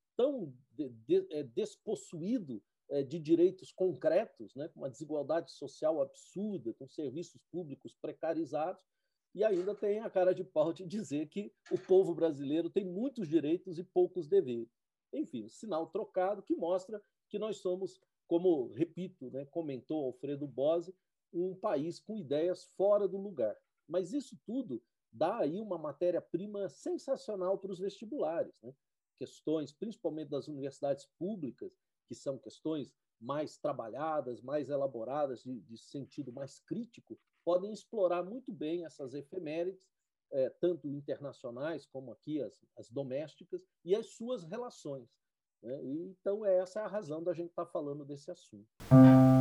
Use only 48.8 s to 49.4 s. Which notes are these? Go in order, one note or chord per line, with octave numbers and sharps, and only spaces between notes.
C3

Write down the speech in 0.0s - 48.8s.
tão de, de, é, despossuído é, de direitos concretos, né, com uma desigualdade social absurda, com serviços públicos precarizados, e ainda tem a cara de pau de dizer que o povo brasileiro tem muitos direitos e poucos deveres. Enfim, sinal trocado que mostra que nós somos, como, repito, né, comentou Alfredo Bose, um país com ideias fora do lugar. Mas isso tudo dá aí uma matéria-prima sensacional para os vestibulares. Né? Questões, principalmente das universidades públicas, que são questões mais trabalhadas, mais elaboradas, de, de sentido mais crítico, podem explorar muito bem essas efemérides, é, tanto internacionais como aqui as, as, domésticas, e as suas relações. Né? E, então, é essa a razão da gente estar tá falando desse assunto.